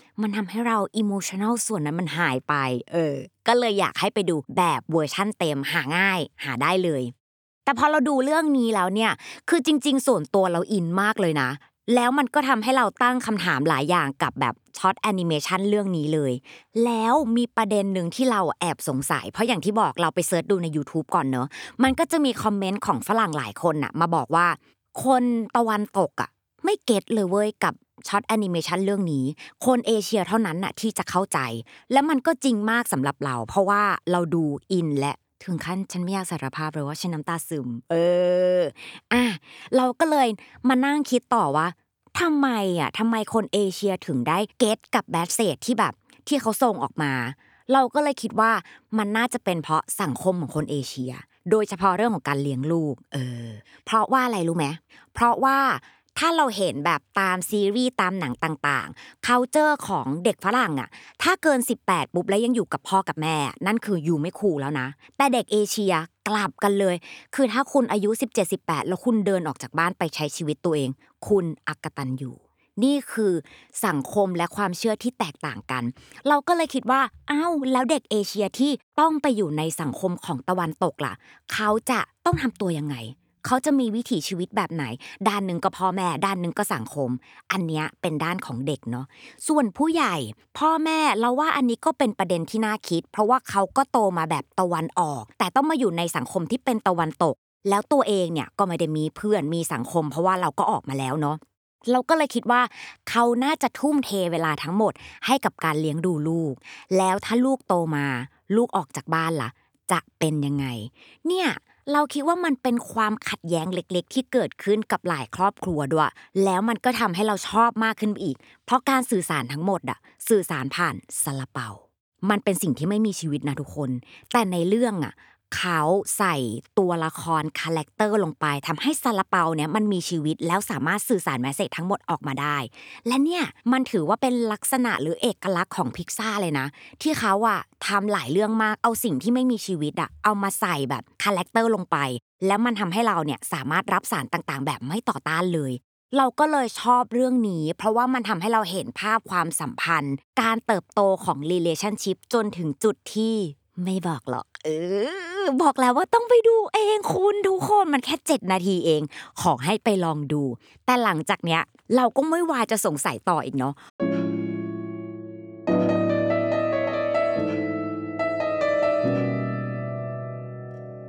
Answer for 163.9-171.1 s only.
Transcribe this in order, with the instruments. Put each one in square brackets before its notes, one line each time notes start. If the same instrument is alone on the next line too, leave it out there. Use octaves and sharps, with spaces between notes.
[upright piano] A2 F3 G#3 C#4 [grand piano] C#5
[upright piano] A2 F#3 B3 D4 [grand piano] D#5
[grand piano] D#5
D5
E5
D#5
C#5
D#5
D5
E5
[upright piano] G#2 E3 A3
[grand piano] E5
D#5
D5
E5
[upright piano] B2 G3 A#3 C#4 F#4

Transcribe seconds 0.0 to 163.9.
มันทำให้เราอิโมชัน a ลส่วนนั้นมันหายไป เออก็เลยอยากให้ไปดูแบบเวอร์ชั่นเต็มหาง่าย หาได้เลยแต่พอเราดูเรื่องนี้แล้วเนี่ยคือจริง ๆ ส่วนตัวเราอินมากเลยนะ แล้วมันก็ทำให้เราตั้งคำถามหลายอย่างกับแบบ short animation เรื่องนี้เลย แล้วมีประเด็นหนึ่งที่เราแอบสงสัย เพราะอย่างที่บอกเราไป search ดูใน YouTube ก่อนเนอะ มันก็จะมี comment ของฝรั่งหลายคนน่ะมาบอกว่า คนตะวันตกอะ ไม่ get เลยเว้ยกับ short animation เรื่องนี้ คนเอเชียเท่านั้นน่ะที่จะเข้าใจและมันก็จริงมากสำหรับเรา เพราะว่าเราดูอินและ ถึงขั้นฉันไม่อยากสารภาพเลยว่าฉันน้ำตาซึม เอออะเราก็เลยมานั่งคิดต่อว่าทำไม อะทำไมคนเอเชียถึงได้ get กับ message ที่แบบ ที่เขาส่งออกมาเราก็เลยคิดว่ามันน่าจะเป็นเพราะสังคมของคนเอเชียโดยเฉพาะเรื่องของการเลี้ยงลูก เออเพราะว่าอะไรรู้ไหมเพราะว่า ถ้าเราเห็นแบบตามซีรีส์ตามหนังต่างๆ c u เจอร์ของเด็กฝรั่งอะ ถ้าเกิน 18 ปุ๊บแล้วยังอยู่กับพ่อกับแม่ นั่นคืออยู่ไม่คูลแล้วนะแต่เด็กเอเชียกลับกันเลยคือถ้าคุณอายุ 17-18 แล้วคุณเดินออกจากบ้านไปใช้ชีวิตตัวเอง คุณอักตันอยู่นี่คือสังคมและความเชื่อที่แตกต่างกันเราก็เลยคิดว่าอ้าวแล้วเด็กเอเชียที่ต้องไปอยู่ในสังคมของตะวันตกล่ะเขาจะต้องทำตัวยังไงเขาจะมีวิถีชีวิตแบบไหนด้านหนึ่งก็พ่อแม่ ด้านหนึ่งก็สังคมอันเนี้ยเป็นด้านของเด็กเนาะส่วนผู้ใหญ่พ่อแม่เราว่าอันนี้ก็เป็นประเด็นที่น่าคิด เพราะว่าเขาก็โตมาแบบตะวันออก แต่ต้องมาอยู่ในสังคมที่เป็นตะวันตกแล้วตัวเองเนี่ยก็ไม่ได้มีเพื่อนมีสังคม เพราะว่าเราก็ออกมาแล้วเนาะเราก็เลยคิดว่าเขาน่าจะทุ่มเทเวลาทั้งหมดให้กับการเลี้ยงดูลูกแล้วถ้าลูกโตมาลูกออกจากบ้านล่ะจะเป็นยังไงเนี่ยเราคิดว่ามันเป็นความขัดแย้งเล็ก ๆ ที่เกิดขึ้นกับหลายครอบครัวด้วยแล้วมันก็ทำให้เราชอบมากขึ้นอีก เพราะการสื่อสารทั้งหมดอะสื่อสารผ่านซาลาเปามันเป็นสิ่งที่ไม่มีชีวิตนะทุกคนแต่ในเรื่องอะเขาใส่ ตัวละคร character ลงไปทำให้ซาลาเปาเนี่ยมันมีชีวิตแล้วสามารถสื่อสาร message ทั้งหมดออกมาได้ และเนี่ยมันถือว่าเป็นลักษณะหรือเอกลักษณ์ของพิกซ่าเลยนะ ที่เขาอะทำหลายเรื่องมากเอาสิ่งที่ไม่มีชีวิตอะเอามาใส่แบบ character ลงไป แล้วมันทำให้เราเนี่ยสามารถรับสารต่างๆ แบบไม่ต่อต้านเลย เราก็เลยชอบเรื่องนี้ เพราะว่ามันทำให้เราเห็นภาพความสัมพันธ์ การเติบโตของ relationship จนถึงจุดที่ ไม่บอกหรอก เอ อ บอกแล้วว่าต้องไปดูเองคุณทุกคนมันแค่ 7 นาทีเอง ขอให้ไปลองดูแต่หลังจากเนี้ยเราก็ไม่วายจะสงสัยต่ออีกเนาะ